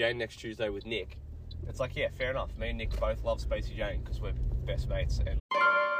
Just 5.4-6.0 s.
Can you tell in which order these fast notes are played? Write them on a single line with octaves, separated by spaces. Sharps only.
C6 D5 C#6 F6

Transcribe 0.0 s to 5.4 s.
Jane next Tuesday with Nick, it's like yeah, fair enough. Me and Nick both love Spacey Jane because we're best mates and